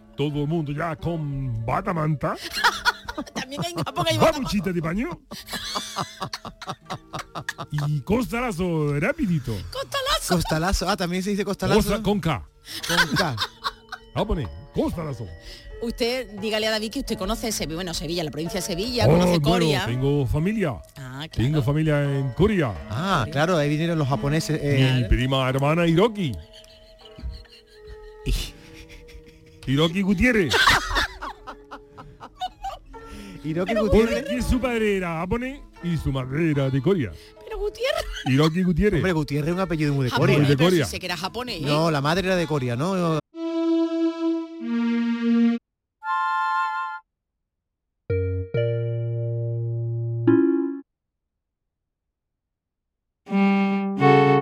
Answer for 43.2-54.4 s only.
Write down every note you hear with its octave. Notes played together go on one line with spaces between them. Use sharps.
E4
A#3
A5 C6 F6
F#2 A#4
A#2 A#4 D5
C#4 E4 F4
G3
C#3 F#4 A4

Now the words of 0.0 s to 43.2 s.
Todo el mundo ya con batamanta, También en Japón hay bata- babuchita de baño. y costalazo rapidito. Costalazo. Costalazo. Ah, también se dice costalazo. Costa con K. Con K. Japonés, costalazo. Usted, dígale a David que usted conoce Sevilla, bueno, Sevilla, la provincia de Sevilla, Oh, conoce bueno, Coria. tengo familia. Ah, claro. Tengo familia en Corea. Ah, claro, ahí vinieron los japoneses. eh, Mi prima hermana Hiroki. Hiroki Gutiérrez. Hiroki Gutiérrez. Porque su padre era japonés y su madre era de Corea. Gutiérrez. Hiroki Gutiérrez. Hombre, Gutiérrez es un apellido muy de Japonés, Corea. de pero Corea. sí sé que era japonés, ¿eh? No, la madre era de Corea, ¿no?